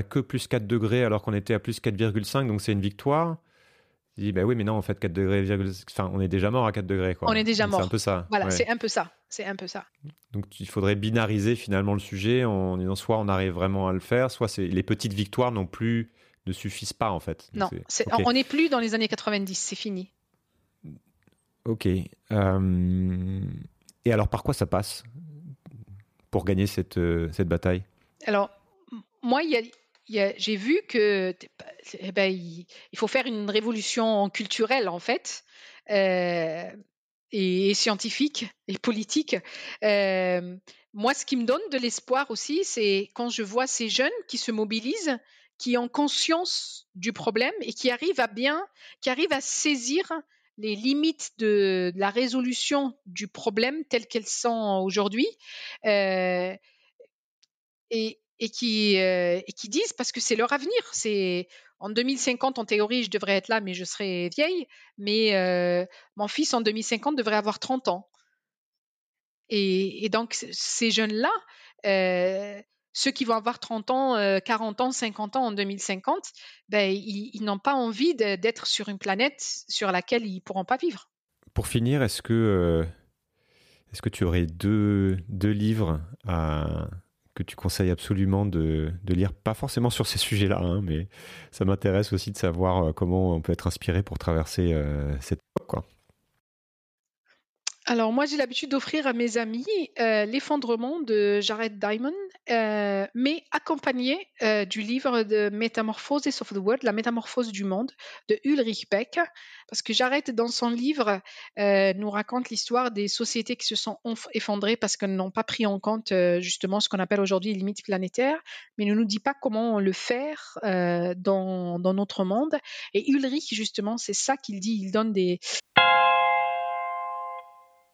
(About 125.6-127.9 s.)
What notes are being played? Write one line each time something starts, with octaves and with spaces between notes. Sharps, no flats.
C5 F5 G#5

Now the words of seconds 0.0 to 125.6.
que plus 4 degrés alors qu'on était à plus 4,5, donc c'est une victoire. Je dis, bah oui, mais non, en fait, 4 degrés, enfin, on est déjà mort à 4 degrés, quoi. On est déjà mort. C'est un peu ça. Voilà, ouais. c'est un peu ça. C'est un peu ça. Donc il faudrait binariser finalement le sujet en disant soit on arrive vraiment à le faire, soit c'est les petites victoires non plus ne suffisent pas en fait. Non, on n'est plus dans les années 90, c'est fini. Ok. Euh, Et alors par quoi ça passe pour gagner cette, euh, cette bataille? Alors, moi, il y a- j'ai vu que eh ben, il, il faut faire une révolution culturelle, en fait, euh, et, et scientifique et politique. Euh, moi, ce qui me donne de l'espoir aussi, c'est quand je vois ces jeunes qui se mobilisent, qui ont conscience du problème et qui arrivent à bien, qui arrivent à saisir les limites de, la résolution du problème telles qu'elles sont aujourd'hui. Euh, et, et qui euh, et qui disent parce que c'est leur avenir. C'est en 2050 en théorie je devrais être là mais je serai vieille, mais euh, mon fils en 2050 devrait avoir 30 ans. Et, donc ces jeunes là, ceux qui vont avoir 30 ans, euh, 40 ans, 50 ans en 2050, ben ils, n'ont pas envie d'être sur une planète sur laquelle ils pourront pas vivre. Pour finir, est-ce que euh, est-ce que tu aurais deux, deux livres que tu conseilles absolument de, de lire? Pas forcément sur ces sujets-là, hein, mais ça m'intéresse aussi de savoir euh, comment on peut être inspiré pour traverser euh, cette époque. Alors moi j'ai l'habitude d'offrir à mes amis euh, l'effondrement de Jared Diamond, euh, mais accompagné euh, du livre de Metamorphosis of the World, la métamorphose du monde de Ulrich Beck, parce que Jared dans son livre nous raconte l'histoire des sociétés qui se sont effondrées parce qu'elles n'ont pas pris en compte justement ce qu'on appelle aujourd'hui les limites planétaires, mais ne nous dit pas comment le faire dans, dans notre monde. Et Ulrich justement c'est ça qu'il dit, il donne des